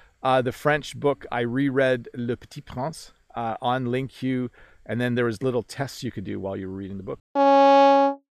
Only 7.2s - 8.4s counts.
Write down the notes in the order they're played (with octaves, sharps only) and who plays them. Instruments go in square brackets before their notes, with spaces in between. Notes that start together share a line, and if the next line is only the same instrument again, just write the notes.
[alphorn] C#4